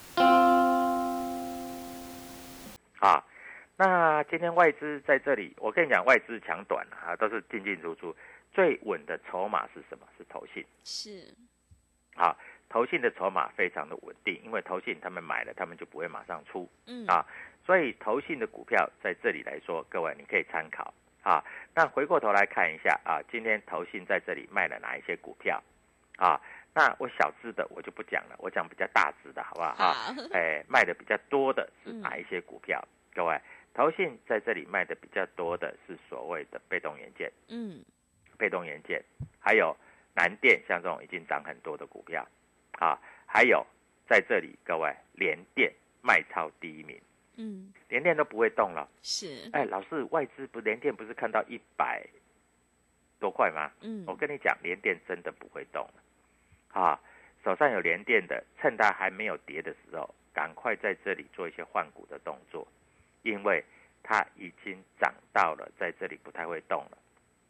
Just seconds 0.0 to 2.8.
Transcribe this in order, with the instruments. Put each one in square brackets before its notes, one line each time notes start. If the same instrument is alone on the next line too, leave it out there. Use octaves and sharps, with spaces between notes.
[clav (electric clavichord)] C4 F4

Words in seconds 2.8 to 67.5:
啊，那今天外资在这里，我跟你讲，外资抢短啊，都是进进出出，最稳的筹码是什么？是投信。是。啊，投信的筹码非常的稳定，因为投信他们买了，他们就不会马上出。嗯。啊，所以投信的股票在这里来说，各位你可以参考。啊，那回过头来看一下啊，今天投信在这里卖了哪一些股票？啊，那我小资的我就不讲了，我讲比较大资的好不好？啊，哎，卖的比较多的是哪一些股票？各位，投信在这里卖的比较多的是所谓的被动元件，嗯，被动元件，还有南电像这种已经涨很多的股票，啊，还有在这里各位联电卖超第一名，嗯，联电都不会动了。是，哎，老师，外资不联电不是看到一百多块吗？嗯，我跟你讲，联电真的不会动了。啊，手上有联电的，趁它还没有跌的时候，赶快在这里做一些换股的动作，因为它已经涨到了在这里不太会动了。